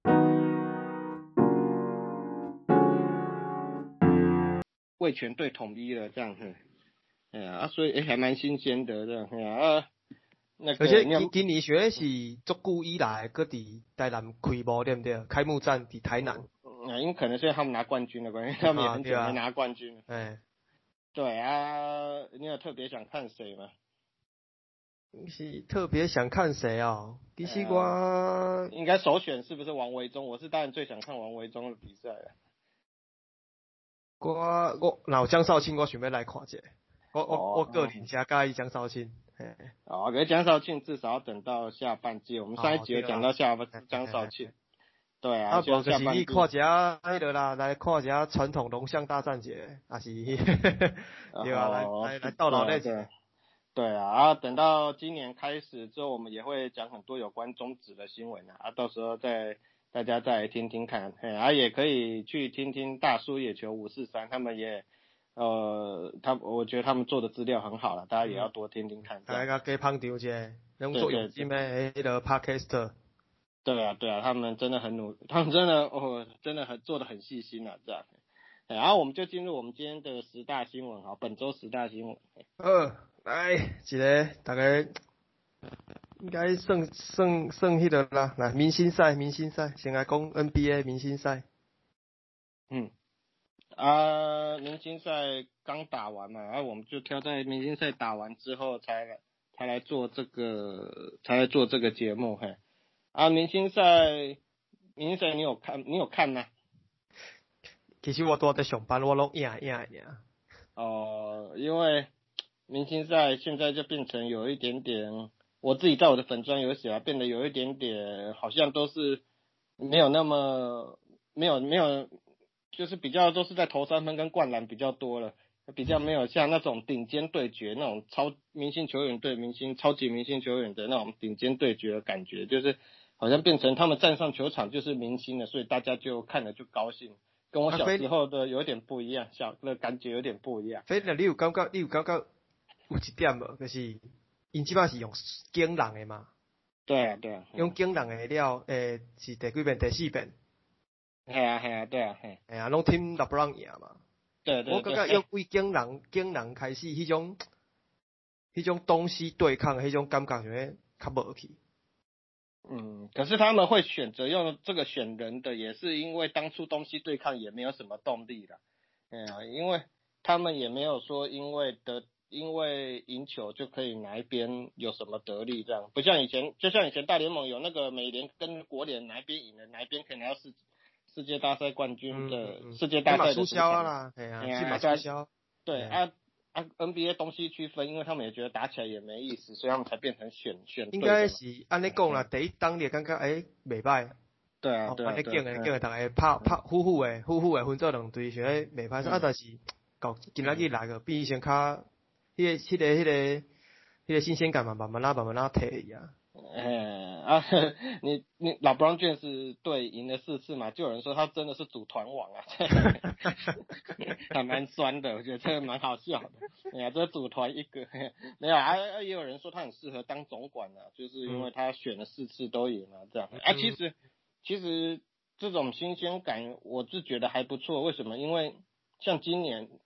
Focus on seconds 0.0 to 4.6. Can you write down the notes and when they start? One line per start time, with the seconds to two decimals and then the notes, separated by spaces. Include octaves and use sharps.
0.05 D#3 F#3 B3 D#4
1.37 C#3 F#3 A#3 D4 F4
2.69 D3 F3 G#3 C#4 F#4
4.02 F2 D3 F3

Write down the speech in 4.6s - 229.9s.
味全对统一了，这样，嘿，哎，啊，所以哎、还蛮新鲜的这样，哎，啊，那个而且今今年学是足久以来，搁伫台南开幕对不对？开幕战伫台南，啊，因为可能是他们拿冠军的关系，他们也很久没拿冠军了。哎，对啊，你有特别想看谁吗？是特别想看谁啊？其实哎我应该首选是不是王维忠？我是当然最想看王维忠的比赛了。我我若有江少庆，我想要来看一下。我我哦我个人加介意江少庆，嘿，啊，可是江少庆至少要等到下半季，我们上一集有讲到下半江少庆。对啊，啊，无就是你看一下迄个啦，来看一下传统龙象大战节，啊是对啊，来哦来来到老那对节，对啊，啊，等到今年开始之后，我们也会讲很多有关中职的新闻啊，啊，到时候再大家再来听听看，嘿，啊，也可以去听听大叔野球五四三，他们也呃，他我觉得他们做的资料很好了，大家也要多听听看。大家加捧场一下，用做有金的迄个 Podcast。对啊，对啊，他们真的很努，他们真的哦，真的很做的很细心啊，这样。然后我们就进入我们今天的十大新闻哈，本周十大新闻。呃，来一个大概 应该剩剩剩迄个啦，来明星赛，明星赛，先来讲 NBA 明星赛。嗯，啊，明星赛刚打完嘛，然后我们就挑在明星赛打完之后才来才来做这个才来做这个节目嘿。啊，明星赛，明星赛你有看你有看吗？其实我都在上班，我拢赢赢赢。哦，因为明星赛现在就变成有一点点，我自己在我的粉砖有写啊，变得有一点点，好像都是没有那么没有没有。就是比较都是在投三分跟灌篮比较多了，比较没有像那种顶尖对决那种超明星球员对明星超级明星球员的那种顶尖对决的感觉，就是好像变成他们站上球场就是明星了，所以大家就看了就高兴，跟我小时候的有点不一样，小的感觉有点不一样。所以你有感觉，你有感觉有一点无，就是因即码是用惊人的嘛？对啊对啊，用惊人的了，诶是第几遍？第四遍。系啊系啊，对啊，系，系啊，拢听 LeBron 赢嘛。对对。我感觉要为惊人惊人开始，迄种迄种东西对抗，迄种感觉较无去。嗯，可是他们会选择用这个选人的，也是因为当初东西对抗也没有什么动力了。哎呀，因为他们也没有说因为得因为赢球就可以哪一边有什么得利这样，不像以前，就像以前大联盟有那个美联跟国联哪一边赢了，哪一边可能要是。世界大赛冠军的世界大赛的输销啦，哎呀，起码输销。对啊 啊，NBA 东西区分，因为他们也觉得打起来也没意思，所以他们才变成选选。应该是按你讲啦，第一当你感觉哎未歹。对啊，对啊，你叫人叫人大家拍拍呼呼诶，呼呼诶分做两队，想诶未歹，啊但是搞今仔日来个比以前较，迄个迄个迄个迄个新鲜感嘛，慢慢拉慢慢拉提啊。哎啊，你你老 Brown 卷是队赢了四次嘛？就有人说他真的是组团王啊，还蛮酸的，我觉得这个蛮好笑的。哎呀，这组团一个没有啊，也有人说他很适合当总管啊，就是因为他选了四次都赢了这样。啊，其实其实这种新鲜感我是觉得还不错。为什么？因为像今年